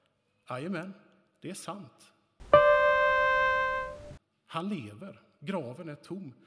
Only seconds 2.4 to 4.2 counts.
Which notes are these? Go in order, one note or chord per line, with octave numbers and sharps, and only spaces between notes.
C5 D5